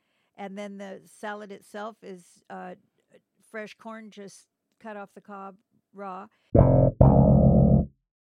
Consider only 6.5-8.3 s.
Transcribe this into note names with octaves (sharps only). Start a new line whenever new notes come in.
F1 A2
F1 C#2